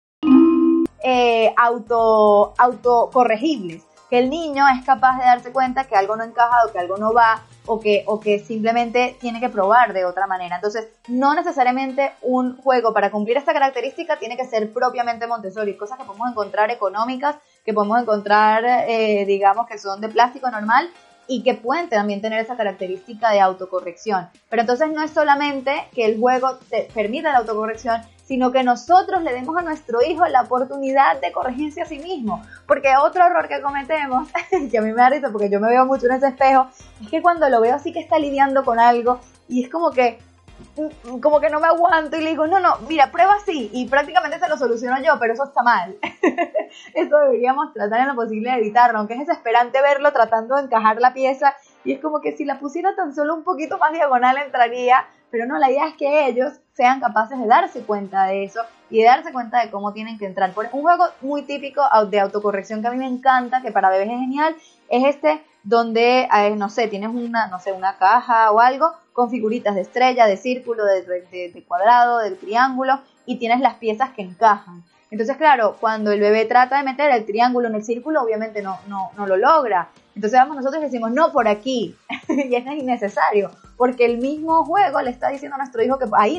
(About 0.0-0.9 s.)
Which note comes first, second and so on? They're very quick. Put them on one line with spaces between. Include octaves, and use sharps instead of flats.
D#4 C4 E4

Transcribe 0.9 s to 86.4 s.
eh, auto, autocorregibles, que el niño es capaz de darse cuenta que algo no encaja o que algo no va o que, o que simplemente tiene que probar de otra manera. Entonces, no necesariamente un juego para cumplir esta característica tiene que ser propiamente Montessori, cosas que podemos encontrar económicas, que podemos encontrar, eh, digamos, que son de plástico normal y que pueden también tener esa característica de autocorrección. Pero entonces no es solamente que el juego te permita la autocorrección, sino que nosotros le demos a nuestro hijo la oportunidad de corregirse a sí mismo. Porque otro error que cometemos, que a mí me da risa porque yo me veo mucho en ese espejo, es que cuando lo veo así que está lidiando con algo y es como que como que no me aguanto y le digo, no, no, mira, prueba así y prácticamente se lo soluciono yo, pero eso está mal. eso deberíamos tratar en lo posible de evitarlo, aunque es desesperante verlo tratando de encajar la pieza y es como que si la pusiera tan solo un poquito más diagonal entraría, pero no, la idea es que ellos sean capaces de darse cuenta de eso y de darse cuenta de cómo tienen que entrar. Por un juego muy típico de autocorrección que a mí me encanta, que para bebés es genial, es este donde, eh, no sé, tienes una, no sé, una caja o algo con figuritas de estrella, de círculo, de, de cuadrado, del triángulo y tienes las piezas que encajan. Entonces, claro, cuando el bebé trata de meter el triángulo en el círculo, obviamente no, no, no lo logra. Entonces vamos nosotros y decimos, no, por aquí. y es innecesario, porque el mismo juego le está diciendo a nuestro hijo que ahí